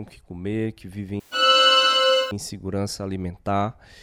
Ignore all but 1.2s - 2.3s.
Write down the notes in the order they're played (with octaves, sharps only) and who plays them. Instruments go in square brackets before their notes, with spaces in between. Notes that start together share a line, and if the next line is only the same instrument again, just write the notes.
[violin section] C5 E6 F#6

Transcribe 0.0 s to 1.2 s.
o que comer, que vivem